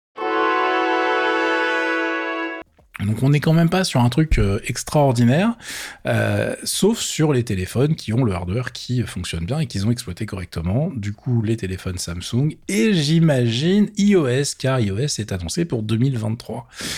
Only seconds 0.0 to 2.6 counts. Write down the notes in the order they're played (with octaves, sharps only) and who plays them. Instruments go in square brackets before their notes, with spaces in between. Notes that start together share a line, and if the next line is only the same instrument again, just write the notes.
[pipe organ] E4 C#5 [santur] F#4 C6 C#6 [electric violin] A4 [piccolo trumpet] B4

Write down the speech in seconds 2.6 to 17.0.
Donc on n'est quand même pas sur un truc euh, extraordinaire, euh, sauf sur les téléphones qui ont le hardware qui fonctionne bien et qu'ils ont exploité correctement. Du coup, les téléphones Samsung et j'imagine iOS, car iOS est annoncé pour 2023.